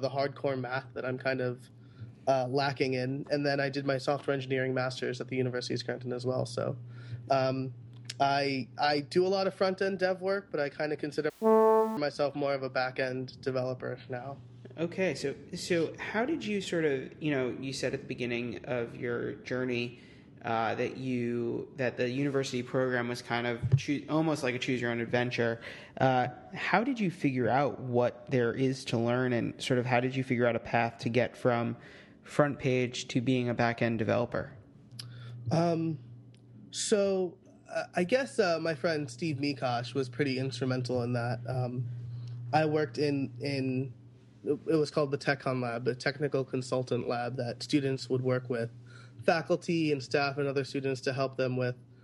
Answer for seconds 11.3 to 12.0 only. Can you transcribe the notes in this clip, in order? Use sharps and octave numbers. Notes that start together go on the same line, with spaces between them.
A3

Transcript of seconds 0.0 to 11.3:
the hardcore math that I'm kind of uh, lacking in. And then I did my software engineering master's at the University of Scranton as well. So um, I I do a lot of front end dev work, but I kind of consider